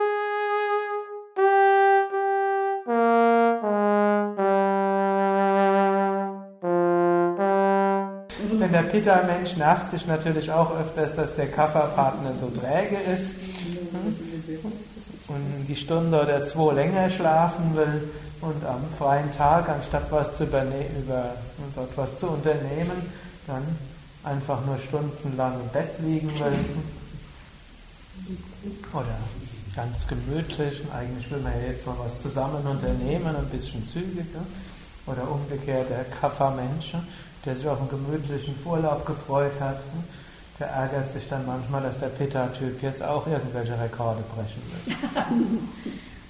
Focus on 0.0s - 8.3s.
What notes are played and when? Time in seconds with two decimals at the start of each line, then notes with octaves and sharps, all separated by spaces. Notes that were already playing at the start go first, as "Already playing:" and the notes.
Already playing: G#4
1.38 G4
2.13 G4
2.88 A#3
3.63 G#3
4.38 G3
6.64 F3
7.39 G3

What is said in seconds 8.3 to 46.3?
denn der Pitta-Mensch nervt sich natürlich auch öfters, dass der Kafferpartner so träge ist. Und die Stunde oder zwei länger schlafen will und am freien Tag, anstatt was zu, über, dort was zu unternehmen, dann einfach nur stundenlang im Bett liegen will. Oder ganz gemütlich und eigentlich will man ja jetzt mal was zusammen unternehmen, ein bisschen zügiger. Oder umgekehrt der Kaffermensch, der sich auf einen gemütlichen Urlaub gefreut hat, der ärgert sich dann manchmal, dass der Pitta-Typ jetzt auch irgendwelche Rekorde brechen will.